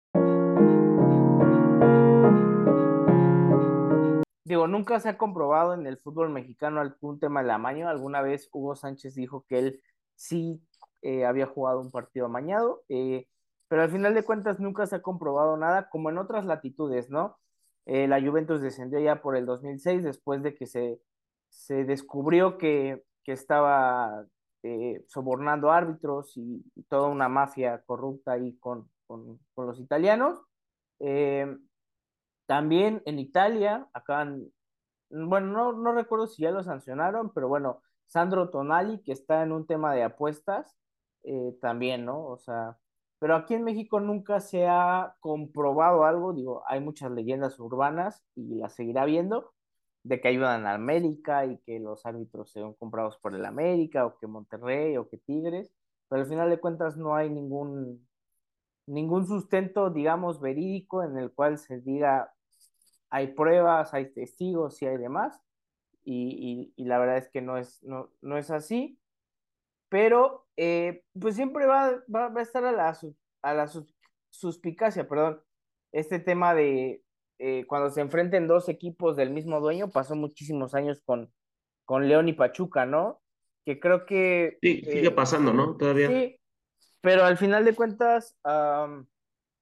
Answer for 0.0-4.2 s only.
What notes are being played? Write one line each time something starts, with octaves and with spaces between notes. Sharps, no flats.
F3 C#4 A#4
D#3 G#3 F4 A#4
C#3 F3 A#3 D#4
D#3 A#3 C#4 F4 A#4
C#3 A#3 F4 A#4
F3 G#3 F4 G#4
D#3 C#4 G#4
C#3 F3 C#4
D#3 C#4 G#4
D#3 C#4 A#4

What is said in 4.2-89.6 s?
Digo, nunca se ha comprobado en el fútbol mexicano algún tema del amaño. Alguna vez Hugo Sánchez dijo que él sí eh, había jugado un partido amañado. Eh, pero al final de cuentas nunca se ha comprobado nada, como en otras latitudes, ¿no? Eh, la Juventus descendió ya por el 2006, después de que se, se descubrió que, que estaba eh, sobornando árbitros y, toda una mafia corrupta ahí con, con, con los italianos. Eh, también en Italia, acaban, bueno, no, no recuerdo si ya lo sancionaron, pero bueno, Sandro Tonali, que está en un tema de apuestas, eh, también, ¿no? O sea, pero aquí en México nunca se ha comprobado algo, digo, hay muchas leyendas urbanas y las seguirá viendo, de que ayudan a América y que los árbitros sean comprados por el América o que Monterrey o que Tigres, pero al final de cuentas no hay ningún, ningún sustento, digamos, verídico en el cual se diga hay pruebas, hay testigos y hay demás, y, y, la verdad es que no es, no, no es así pero eh, pues siempre va, va, a estar a la, a la sus, suspicacia, perdón, este tema de eh, cuando se enfrenten dos equipos del mismo dueño, pasó muchísimos años con, con León y Pachuca, ¿no? Que creo que... Sí, sigue eh, pasando, ¿no? Todavía. Sí, pero al final de cuentas, um,